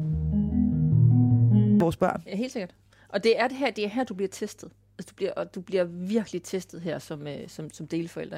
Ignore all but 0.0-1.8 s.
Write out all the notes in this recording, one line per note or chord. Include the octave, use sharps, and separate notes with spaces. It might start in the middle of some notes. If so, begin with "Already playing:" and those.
Already playing: D#3
D#2
G#3
B3
D#3
A#2
B3
A#2
G#3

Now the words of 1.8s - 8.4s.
vores børn. Ja, helt sikkert. Og det er det her, det er her, du bliver testet. Altså, du bliver, og du bliver virkelig testet her som, øh, som, som delforælder.